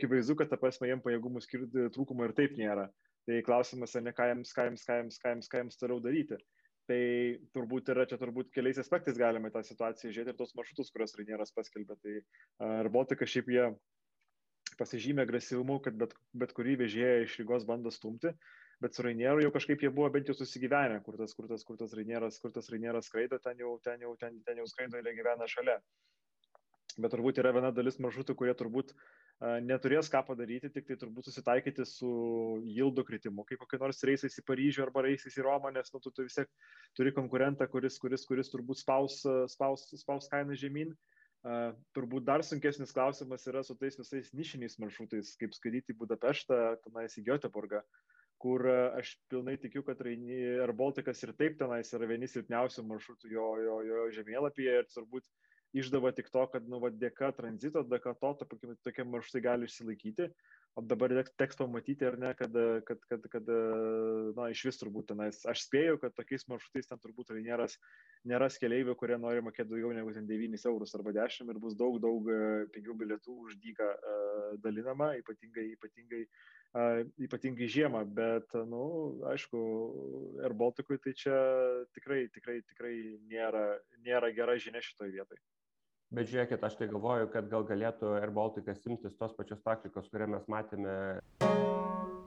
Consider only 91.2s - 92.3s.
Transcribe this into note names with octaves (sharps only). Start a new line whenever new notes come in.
F#3 G#3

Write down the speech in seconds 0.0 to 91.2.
akivaizdu, kad ta prasme jiem pajėgumų skirti trūkumo ir taip nėra. Tai klausimas, ne ką jiems, ką jiems, ką jiems, ką jiems, ką jiems toliau daryti. Tai turbūt yra čia turbūt keliais aspektais galima tą situaciją žiūrėti ir tos maršrutus, kuriuos Rainieras paskelbė. Tai ar Baltika šiaip jie pasižymė agresyvumu, kad bet, bet kurį vežėją iš Rygos bando stumti bet su Rainieru jau kažkaip jie buvo bent jau susigyvenę, kur tas, kur tas, kur tas Rainieras, kur tas Rainieras skraido, ten jau, ten jau, ten, ten jau skraido ir gyvena šalia. Bet turbūt yra viena dalis maršrutų, kurie turbūt uh, neturės ką padaryti, tik tai turbūt susitaikyti su jildo kritimu, kaip kokie nors reisais į Paryžių arba reisais į Romą, nes nu, tu, tu vis tiek turi konkurentą, kuris, kuris, kuris turbūt spaus, spaus, spaus kainą žemyn. Turbūt dar sunkesnis klausimas yra su tais visais nišiniais maršrutais, kaip skraidyti į Budapeštą, tenais į Göteborgą, kur aš pilnai tikiu, kad Air Balticas ir taip tenais yra vieni silpniausių maršrutų jo, jo, jo žemėlapyje ir turbūt išdava tik to, kad nu, va, dėka tranzito, dėka to, tokie maršrutai gali išsilaikyti o dabar teks pamatyti, ar ne, kad, kad, kad, kad na, iš vis turbūt tenais, aš spėju, kad tokiais maršrutais ten turbūt nėra, nėra keleivių, kurie nori mokėti daugiau negu 9 eurus arba 10 ir bus daug, daug e, pigių bilietų už dyką uh, dalinama, ypatingai, ypatingai, uh, ypatingai žiemą, bet, na, nu, aišku, Air Balticui tai čia tikrai, tikrai, tikrai nėra, nėra gera žinia šitoje vietoje. Bet žiūrėkit, aš tai galvoju, kad gal galėtų Air Balticas imtis tos pačios taktikos, kurią mes matėme